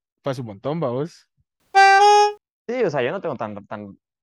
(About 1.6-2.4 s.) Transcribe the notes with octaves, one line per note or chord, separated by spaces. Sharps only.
G4
G#4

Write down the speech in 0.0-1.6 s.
fue hace un montón, vamos.